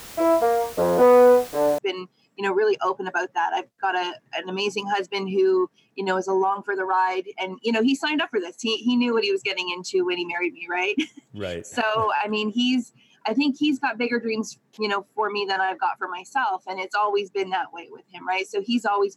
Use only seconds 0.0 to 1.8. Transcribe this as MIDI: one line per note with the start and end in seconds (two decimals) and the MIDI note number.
0.18 0.35 64
0.42 0.64 58
0.78 0.96 41
0.98 1.36 59
1.53 1.75 50